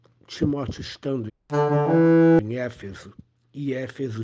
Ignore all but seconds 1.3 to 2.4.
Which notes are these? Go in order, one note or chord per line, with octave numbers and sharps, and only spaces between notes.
D3
D3
E3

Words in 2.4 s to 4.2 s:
em Éfeso, e Éfeso